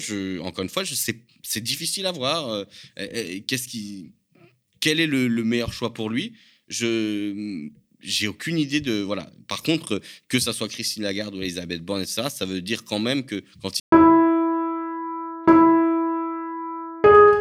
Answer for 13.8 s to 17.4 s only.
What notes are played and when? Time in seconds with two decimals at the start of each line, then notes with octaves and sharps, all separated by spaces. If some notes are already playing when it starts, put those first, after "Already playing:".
13.92 E4
15.47 E4
17.04 G#4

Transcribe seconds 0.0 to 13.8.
je, encore une fois, je sais, c'est difficile à voir. Euh, euh, qu'est-ce qui, quel est le, meilleur choix pour lui Je j'ai aucune idée de voilà. Par contre, que ça soit Christine Lagarde ou Elisabeth Borne, etc., ça veut dire quand même que quand